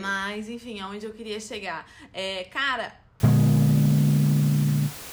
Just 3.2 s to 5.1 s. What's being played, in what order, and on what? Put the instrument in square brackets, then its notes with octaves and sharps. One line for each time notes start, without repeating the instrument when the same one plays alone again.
[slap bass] A#2 D3 G#3 B3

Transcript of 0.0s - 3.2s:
Mas, enfim, aonde eu queria chegar. É, cara,